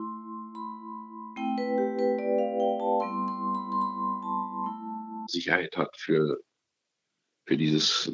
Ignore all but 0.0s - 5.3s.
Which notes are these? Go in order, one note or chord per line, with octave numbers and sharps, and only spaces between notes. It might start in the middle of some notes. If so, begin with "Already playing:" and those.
Already playing: A3 E4 C6
B5
A3 C4 E4 G5
B4
G4
B4
D5
F5
G5
A5
G3 B3 E4 C6
C6
B5
C6
B5
A5
A3 E4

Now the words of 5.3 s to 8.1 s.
Sicherheit hat für, für dieses